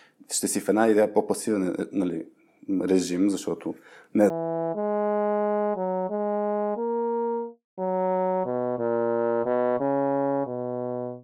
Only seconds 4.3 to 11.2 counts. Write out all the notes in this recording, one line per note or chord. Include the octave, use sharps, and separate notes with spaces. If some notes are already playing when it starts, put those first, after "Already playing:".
Already playing: E3
G#3
F#3
G#3
A#3
F#3
B2
A#2
B2
C#3
B2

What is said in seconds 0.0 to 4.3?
Ще си в една идея по-пасивен нали, режим, защото не